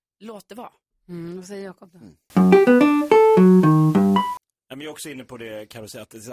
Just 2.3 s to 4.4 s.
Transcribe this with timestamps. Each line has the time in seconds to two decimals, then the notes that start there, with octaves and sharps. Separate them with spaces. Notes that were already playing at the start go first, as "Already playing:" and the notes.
2.37 F#2
2.52 G4
2.67 B3
2.81 D4
3.12 A4
3.37 F#3
3.63 D#3
3.95 G2
4.16 B5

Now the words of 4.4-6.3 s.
Ja, men jag är också inne på det, kan jag säga, att det är så